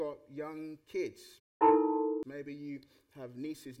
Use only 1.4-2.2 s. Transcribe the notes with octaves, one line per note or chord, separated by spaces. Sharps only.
D#4 E4 A4 A#4 A5 C6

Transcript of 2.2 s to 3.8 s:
maybe you have nieces,